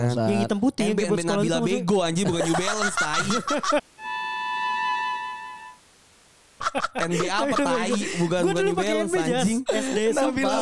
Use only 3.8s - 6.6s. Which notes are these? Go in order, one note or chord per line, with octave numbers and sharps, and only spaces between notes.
A5 B5